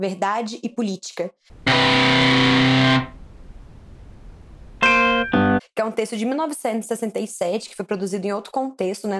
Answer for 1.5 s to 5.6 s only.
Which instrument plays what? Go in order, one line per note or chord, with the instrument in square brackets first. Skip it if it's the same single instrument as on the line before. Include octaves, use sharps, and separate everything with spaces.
[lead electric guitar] C3 B4
[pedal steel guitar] A#3 C5 [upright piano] G6 D7
[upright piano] G2 [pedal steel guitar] B3